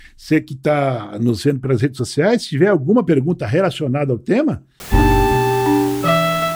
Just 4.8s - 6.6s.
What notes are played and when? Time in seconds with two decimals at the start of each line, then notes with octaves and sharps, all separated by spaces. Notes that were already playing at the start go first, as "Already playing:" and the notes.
4.92 F#1 A#2 A#3 D4 D#4 G4 A5
5.31 B2
5.66 D4
6.04 E3 E5 D6